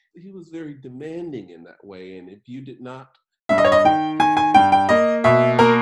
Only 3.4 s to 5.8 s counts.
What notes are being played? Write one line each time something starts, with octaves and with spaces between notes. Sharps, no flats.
G2 E5
D#5
C#5
D#5
D#3 G5
D#3 G#5
G#5
G2 G5
G5
A#3 D#5
B2 E5
A#3 A#4